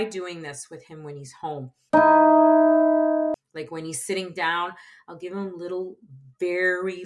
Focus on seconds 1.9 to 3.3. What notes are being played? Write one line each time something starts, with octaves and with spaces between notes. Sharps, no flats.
D#4 E4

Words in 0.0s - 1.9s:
doing this with him when he's home.